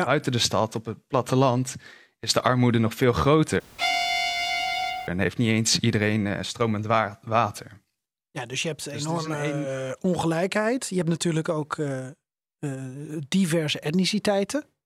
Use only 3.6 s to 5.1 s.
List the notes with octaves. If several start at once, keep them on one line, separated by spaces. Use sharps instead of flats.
F5 F#5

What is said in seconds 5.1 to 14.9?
En heeft niet eens iedereen eh, stromend wa- water. Ja, dus je hebt is enorme een- eh, ongelijkheid. Je hebt natuurlijk ook eh, eh, diverse etniciteiten.